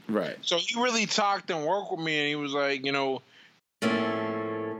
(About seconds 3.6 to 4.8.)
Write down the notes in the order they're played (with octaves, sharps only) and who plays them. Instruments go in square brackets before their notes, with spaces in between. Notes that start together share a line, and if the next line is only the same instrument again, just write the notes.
[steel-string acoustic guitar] A2 F3 A3 A#3 C4 C#4